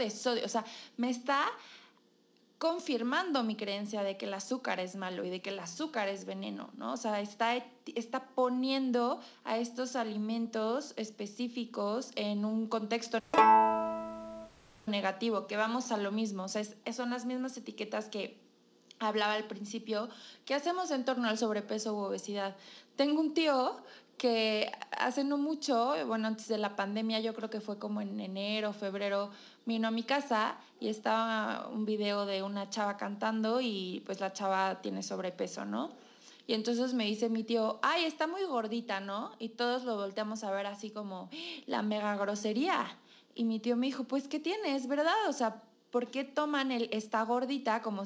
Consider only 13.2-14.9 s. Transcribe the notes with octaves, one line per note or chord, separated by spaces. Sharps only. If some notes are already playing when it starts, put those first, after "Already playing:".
A3 E4